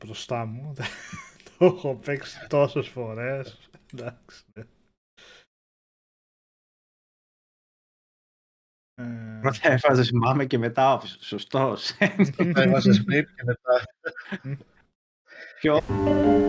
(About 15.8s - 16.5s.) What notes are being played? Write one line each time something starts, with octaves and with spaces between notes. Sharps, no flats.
G2
D4
G#3 F5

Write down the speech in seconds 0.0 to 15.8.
μπροστά μου. το έχω παίξει τόσες φορές. Εντάξει. Πρώτα έβαζες μάμε και μετά office. Σωστός. Τα έβαζες Snake και μετά. Ποιο